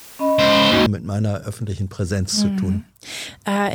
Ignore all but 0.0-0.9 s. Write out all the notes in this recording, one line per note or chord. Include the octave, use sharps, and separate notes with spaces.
C#4 D#5 B5
C#2 C5
C#6
D#2 G#2 C#4 F#4 G#5